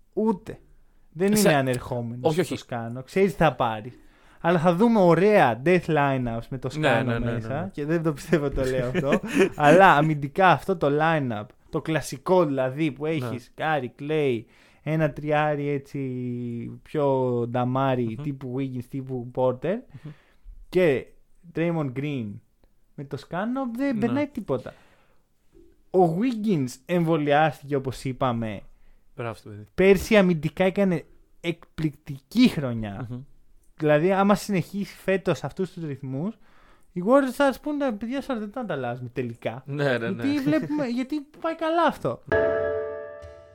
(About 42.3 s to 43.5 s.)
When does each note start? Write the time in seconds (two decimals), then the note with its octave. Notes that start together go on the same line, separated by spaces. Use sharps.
42.32 A4 D5 E5 G#6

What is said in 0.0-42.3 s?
ούτε. Δεν Σε- είναι ανερχόμενος Όχι, το όχι. Σκάνο. Ξέρεις τι θα πάρει. Αλλά θα δούμε ωραία death lineups με τον Ναι, Toscano ναι, ναι, ναι, μέσα. ναι. Και δεν το πιστεύω το λέω αυτό. αλλά αμυντικά αυτό το lineup, το κλασικό δηλαδή που έχεις Ναι. Curry, Klay, ένα τριάρι έτσι πιο νταμάρι Μμμ. τύπου Wiggins, τύπου Porter και Draymond Green με τον Toscano δεν Ναι. περνάει τίποτα. Ο Wiggins εμβολιάστηκε όπως είπαμε Μπράβο το παιδί. πέρσι αμυντικά έκανε εκπληκτική χρονιά. Μμμ. Δηλαδή, άμα συνεχίσει φέτος αυτούς τους ρυθμούς, οι Warriors θα σου πούνε παιδιά, σας δεν τα ανταλλάζουμε τελικά. Ναι, ναι, ναι. γιατί, βλέπουμε, γιατί πάει καλά αυτό.